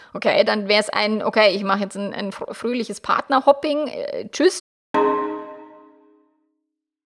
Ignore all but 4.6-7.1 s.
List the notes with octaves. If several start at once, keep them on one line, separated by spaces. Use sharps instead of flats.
C#4 D#4 G#4 D#5 A#5 C6